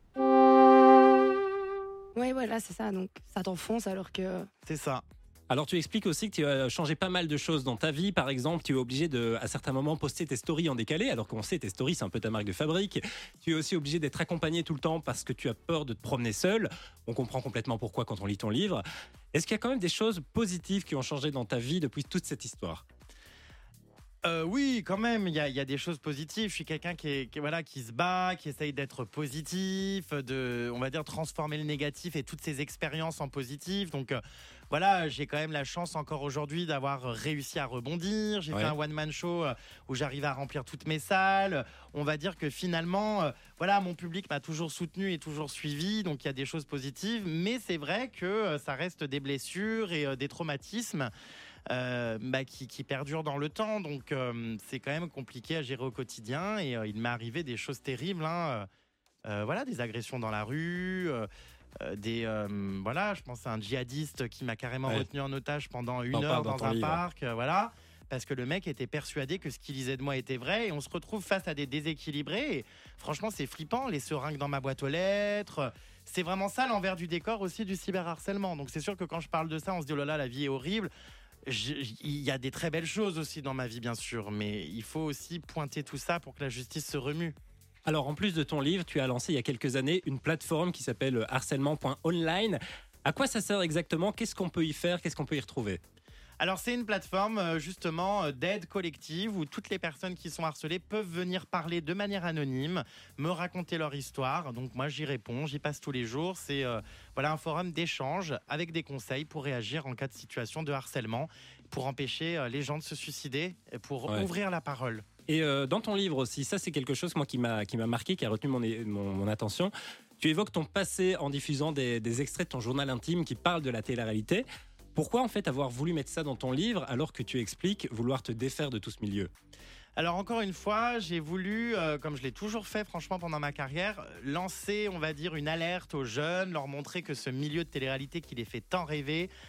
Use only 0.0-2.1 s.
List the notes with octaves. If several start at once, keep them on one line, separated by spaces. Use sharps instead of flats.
C4 G4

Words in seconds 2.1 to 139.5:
ouais, voilà, c'est ça. Donc ça t'enfonce alors que. C'est ça. Alors tu expliques aussi que tu as changé pas mal de choses dans ta vie. Par exemple, tu es obligé de, à certains moments, poster tes stories en décalé, alors qu'on sait tes stories c'est un peu ta marque de fabrique. Tu es aussi obligé d'être accompagné tout le temps parce que tu as peur de te promener seul. On comprend complètement pourquoi quand on lit ton livre. Est-ce qu'il y a quand même des choses positives qui ont changé dans ta vie depuis toute cette histoire? Euh, oui, quand même, il y a, des choses positives. Je suis quelqu'un qui, voilà, qui se bat, qui essaye d'être positif, de, on va dire, transformer le négatif et toutes ces expériences en positif. Donc euh, voilà, j'ai quand même la chance encore aujourd'hui d'avoir réussi à rebondir. J'ai fait un one-man show euh, où j'arrive à remplir toutes mes salles. On va dire que finalement, voilà, mon public m'a toujours soutenu et toujours suivi. Donc il y a des choses positives. Mais c'est vrai que ça reste des blessures et des traumatismes. Euh, bah, qui, qui perdure dans le temps. Donc euh, c'est quand même compliqué à gérer au quotidien. Et euh, il m'est arrivé des choses terribles. Hein. voilà, des agressions dans la rue. des voilà, je pense à un djihadiste qui m'a carrément retenu en otage pendant une heure dans, un parc, voilà, parce que le mec était persuadé que ce qu'il disait de moi était vrai et on se retrouve face à des déséquilibrés. Et franchement, c'est flippant, les seringues dans ma boîte aux lettres. C'est vraiment ça l'envers du décor aussi du cyberharcèlement. Donc c'est sûr que quand je parle de ça, on se dit oh là là, la vie est horrible il y a des très belles choses aussi dans ma vie, bien sûr, mais il faut aussi pointer tout ça pour que la justice se remue. Alors, en plus de ton livre, tu as lancé il y a quelques années une plateforme qui s'appelle harcèlement.online. À quoi ça sert exactement? Qu'est-ce qu'on peut y faire? Qu'est-ce qu'on peut y retrouver? Alors c'est une plateforme euh, justement euh, d'aide collective où toutes les personnes qui sont harcelées peuvent venir parler de manière anonyme, me raconter leur histoire. Donc moi j'y réponds, j'y passe tous les jours. C'est euh, voilà un forum d'échange avec des conseils pour réagir en cas de situation de harcèlement, pour empêcher les gens de se suicider, pour ouvrir la parole. Et dans ton livre aussi, ça c'est quelque chose moi qui m'a qui m'a marqué, qui a retenu mon, mon, attention. Tu évoques ton passé en diffusant des, des extraits de ton journal intime qui parlent de la télé-réalité. Pourquoi en fait avoir voulu mettre ça dans ton livre alors que tu expliques vouloir te défaire de tout ce milieu? Alors encore une fois, j'ai voulu, euh, comme je l'ai toujours fait franchement pendant ma carrière, lancer, on va dire, une alerte aux jeunes, leur montrer que ce milieu de télé-réalité qui les fait tant rêver,